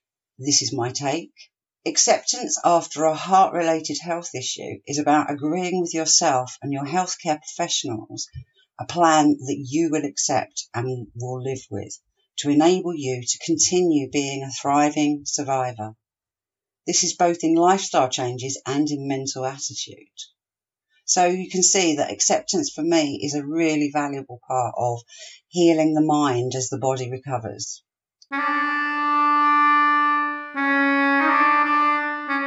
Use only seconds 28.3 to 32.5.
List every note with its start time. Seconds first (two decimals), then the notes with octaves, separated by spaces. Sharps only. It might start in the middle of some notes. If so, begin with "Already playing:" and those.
28.32 C#4
28.38 D4
30.56 C#4
31.20 D#4
31.28 D4
31.64 D4
32.28 C#4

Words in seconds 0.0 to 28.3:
this is my take. Acceptance after a heart related health issue is about agreeing with yourself and your healthcare professionals a plan that you will accept and will live with to enable you to continue being a thriving survivor. This is both in lifestyle changes and in mental attitude. So you can see that acceptance for me is a really valuable part of healing the mind as the body recovers.